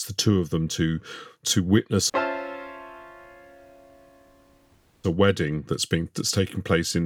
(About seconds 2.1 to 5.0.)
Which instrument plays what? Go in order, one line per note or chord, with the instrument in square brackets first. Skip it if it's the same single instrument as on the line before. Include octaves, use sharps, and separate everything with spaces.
[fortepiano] C#4 F4 C5 E5 F5 A5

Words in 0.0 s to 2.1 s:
the two of them to to witness